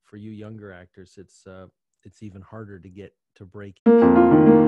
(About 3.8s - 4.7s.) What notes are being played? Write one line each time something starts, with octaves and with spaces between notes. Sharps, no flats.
A#3
F2
F4
D#3
A#3